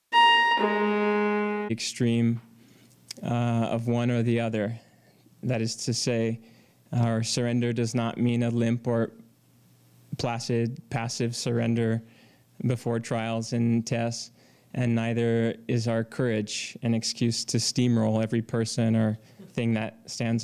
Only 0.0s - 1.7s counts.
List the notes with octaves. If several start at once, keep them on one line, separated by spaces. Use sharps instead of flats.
A#5
G#3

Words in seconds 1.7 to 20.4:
extreme uh, of one or the other. That is to say, our surrender does not mean a limp or placid, passive surrender before trials and tests, and neither is our courage an excuse to steamroll every person or thing that stands